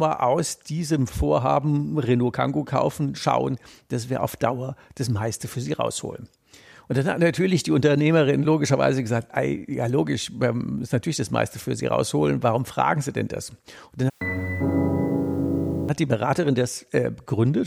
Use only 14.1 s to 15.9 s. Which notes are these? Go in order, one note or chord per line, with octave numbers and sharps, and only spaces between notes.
F#2 B6
C#3 E3 G3
F#2
C#3 E3 G3